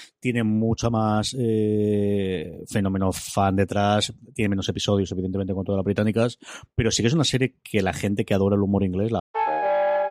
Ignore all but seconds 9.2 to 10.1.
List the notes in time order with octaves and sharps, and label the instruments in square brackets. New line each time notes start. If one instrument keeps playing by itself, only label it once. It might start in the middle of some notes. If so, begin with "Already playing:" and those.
[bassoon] A4 [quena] G#5
[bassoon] D#2
G3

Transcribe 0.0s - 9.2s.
tiene mucha más eh, fenómeno fan detrás, tiene menos episodios, evidentemente, con todas las británicas, pero sí que es una serie que la gente que adora el humor inglés la